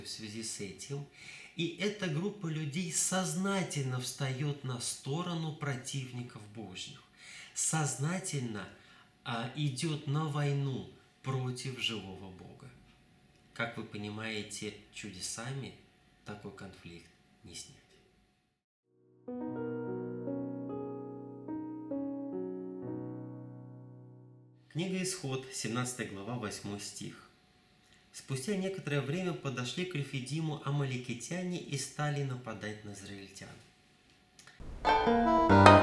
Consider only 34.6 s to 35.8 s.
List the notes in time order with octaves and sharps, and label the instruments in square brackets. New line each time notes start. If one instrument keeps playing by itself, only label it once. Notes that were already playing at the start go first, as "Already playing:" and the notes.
[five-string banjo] B3 A4 G5
[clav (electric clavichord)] A#3 [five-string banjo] B4
[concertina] E4
[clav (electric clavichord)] G2 [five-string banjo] G3 D4 [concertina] A#4 B4
[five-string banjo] C4 E4 A#5 [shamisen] D#4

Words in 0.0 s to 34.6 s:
в связи с этим. И эта группа людей сознательно встает на сторону противников Божьих, сознательно а, идет на войну против живого Бога. Как вы понимаете, чудесами такой конфликт не снять. Книга Исход, 17 глава, 8 стих. Спустя некоторое время подошли к Рефидиму амаликитяне и стали нападать на израильтян.